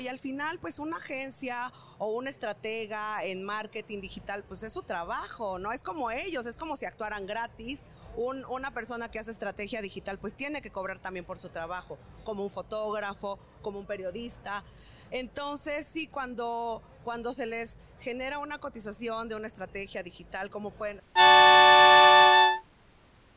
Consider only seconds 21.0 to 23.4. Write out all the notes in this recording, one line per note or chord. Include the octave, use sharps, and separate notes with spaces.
F#4 D5 A5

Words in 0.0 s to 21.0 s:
Y al final, pues una agencia o una estratega en marketing digital, pues es su trabajo, ¿no? Es como ellos, es como si actuaran gratis. Una persona que hace estrategia digital, pues tiene que cobrar también por su trabajo, como un fotógrafo, como un periodista. Entonces, sí, cuando, cuando se les genera una cotización de una estrategia digital, ¿cómo pueden